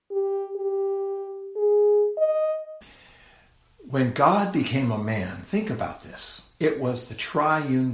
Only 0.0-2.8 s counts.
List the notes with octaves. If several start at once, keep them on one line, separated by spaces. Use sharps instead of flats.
G4
G4
G#4
D#5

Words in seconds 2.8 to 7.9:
When God became a man, think about this. It was the triune